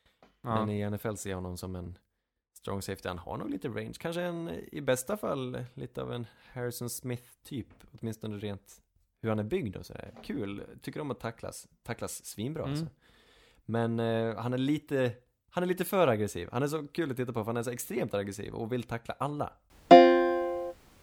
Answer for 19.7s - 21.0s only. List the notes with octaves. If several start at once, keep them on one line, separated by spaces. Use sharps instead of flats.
C4 F4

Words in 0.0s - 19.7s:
Ja. Men i NFL ser jag honom som en strong safety, han har nog lite range, kanske en, i bästa fall, lite av en Harrison Smith typ, åtminstone rent hur han är byggd och sådär. Kul, tycker om att tacklas, tacklas svinbra Mm. alltså. Men eh, han är lite, han är lite för aggressiv. Han är så kul att titta på för han är så extremt aggressiv och vill tackla alla.